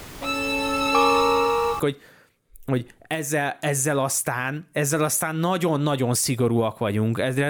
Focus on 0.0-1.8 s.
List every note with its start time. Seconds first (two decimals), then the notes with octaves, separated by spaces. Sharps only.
0.23 C#4 A4 E6
0.95 A#4 G#5 C#6 D6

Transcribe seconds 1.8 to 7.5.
hogy hogy ezzel, ezzel aztán, ezzel aztán nagyon-nagyon szigorúak vagyunk, ezzel